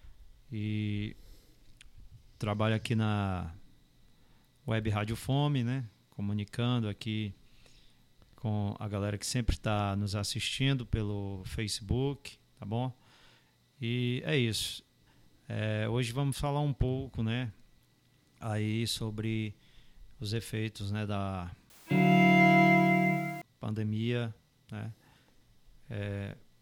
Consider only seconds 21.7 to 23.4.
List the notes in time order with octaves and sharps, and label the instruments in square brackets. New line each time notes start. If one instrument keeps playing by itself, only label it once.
[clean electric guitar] D3 F#3 [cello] E4 F5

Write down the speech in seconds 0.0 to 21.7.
e trabalho aqui na Web Rádio Fome, né? Comunicando aqui com a galera que sempre está nos assistindo pelo Facebook, tá bom? E é isso. É, hoje vamos falar um pouco, né? Aí sobre os efeitos, né, da